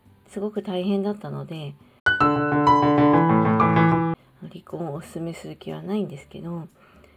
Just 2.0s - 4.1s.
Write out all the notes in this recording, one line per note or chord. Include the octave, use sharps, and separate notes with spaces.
F#6
D3 E6
D3
D3
D3 B5
D3
D3
E3
A2
A2
E3 D6
E3
E3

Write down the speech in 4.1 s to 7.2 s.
離婚をお勧めする気はないんですけど、